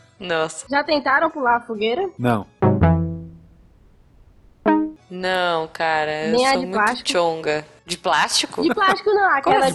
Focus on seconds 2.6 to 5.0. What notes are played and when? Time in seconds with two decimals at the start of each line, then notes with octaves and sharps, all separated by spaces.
2.62 G#2 C3 F#3
2.81 F2 E3
4.66 G#3 D#4